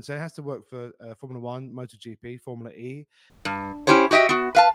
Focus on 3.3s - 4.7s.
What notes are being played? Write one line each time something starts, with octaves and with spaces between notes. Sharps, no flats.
G2
C#4 E4 G4 C5 C#5
F#4 G4 D#5 E5 G5
B3 F#4
B4 F5 A5